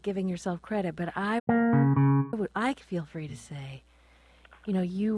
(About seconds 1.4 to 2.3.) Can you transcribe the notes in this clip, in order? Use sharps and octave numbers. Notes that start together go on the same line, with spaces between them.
A#3
C#3
C#3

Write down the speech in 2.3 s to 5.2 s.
would. I feel free to say, you know, you